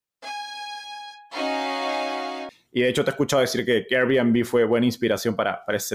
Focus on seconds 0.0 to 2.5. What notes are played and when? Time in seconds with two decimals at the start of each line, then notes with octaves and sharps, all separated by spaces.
0.25 G#5
1.32 C#4 D#4 F#4 F5 G#5